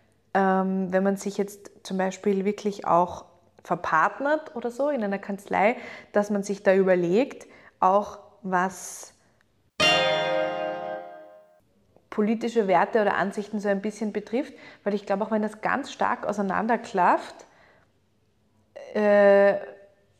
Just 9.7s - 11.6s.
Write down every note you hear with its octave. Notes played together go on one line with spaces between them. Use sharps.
G#2 D#3 F3 D#5 F5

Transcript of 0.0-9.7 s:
ähm, wenn man sich jetzt zum Beispiel wirklich auch verpartnert oder so in einer Kanzlei, dass man sich da überlegt, auch was